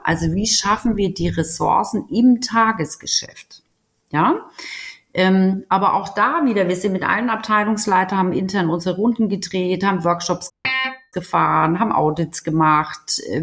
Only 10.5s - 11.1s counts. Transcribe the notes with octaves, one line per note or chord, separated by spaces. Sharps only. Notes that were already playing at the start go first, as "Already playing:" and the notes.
C4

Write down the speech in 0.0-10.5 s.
Also wie schaffen wir die Ressourcen im Tagesgeschäft? Ja, ähm, aber auch da wieder, wir sind mit allen Abteilungsleitern, haben intern unsere Runden gedreht, haben Workshops